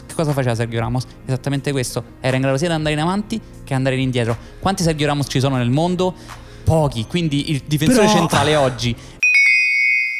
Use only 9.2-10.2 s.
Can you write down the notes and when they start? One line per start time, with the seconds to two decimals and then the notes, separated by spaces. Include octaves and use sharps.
9.23 D#7
9.34 C#7
9.46 C7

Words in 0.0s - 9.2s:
Che cosa faceva Sergio Ramos? Esattamente questo. Era in grado sia di andare in avanti che andare indietro. Quanti Sergio Ramos ci sono nel mondo? Pochi, quindi il difensore Però- centrale oggi